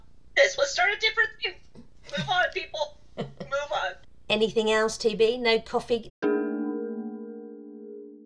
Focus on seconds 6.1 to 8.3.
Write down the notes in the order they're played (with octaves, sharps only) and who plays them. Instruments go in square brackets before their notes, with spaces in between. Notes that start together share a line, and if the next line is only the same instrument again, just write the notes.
[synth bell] A3 A#3 D4 G#4 A#4